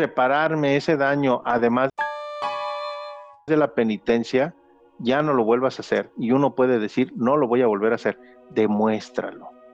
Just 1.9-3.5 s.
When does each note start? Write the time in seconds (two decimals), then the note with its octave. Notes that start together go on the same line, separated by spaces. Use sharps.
1.99 D5 A5 G#6
2.42 G#5 B5 C#6